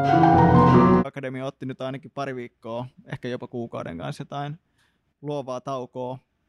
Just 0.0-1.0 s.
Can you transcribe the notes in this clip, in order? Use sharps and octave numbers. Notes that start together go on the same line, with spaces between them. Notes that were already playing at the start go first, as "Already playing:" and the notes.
Already playing: C#3 F5
E3 F#5
G5
F1
A#5
B3 C6
F#3 D6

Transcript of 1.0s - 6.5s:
Academia otti nyt ainakin pari viikkoa, ehkä jopa kuukauden kanssa jotain luovaa taukoa